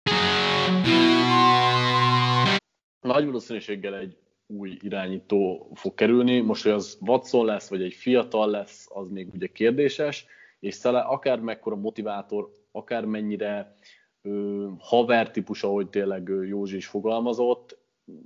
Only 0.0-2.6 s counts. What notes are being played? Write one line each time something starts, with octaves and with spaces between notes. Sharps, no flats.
F#3 G#4
B2 E4
C6
G3 D#4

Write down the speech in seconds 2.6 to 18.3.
nagy valószínűséggel egy új irányító fog kerülni. Most, hogy az Watson lesz, vagy egy fiatal lesz, az még ugye kérdéses, és Szele akár mekkora motivátor, akár mennyire ö, haver típus, ahogy tényleg Józsi is fogalmazott,